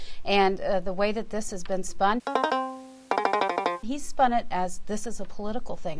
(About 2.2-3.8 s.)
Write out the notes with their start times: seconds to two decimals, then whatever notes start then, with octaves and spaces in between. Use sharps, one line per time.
2.27 C#4
2.35 C4
2.44 D#4
2.52 C4
3.11 G3
3.18 G#3
3.25 G3
3.33 G#3
3.41 G3
3.49 F3
3.58 G3
3.66 F3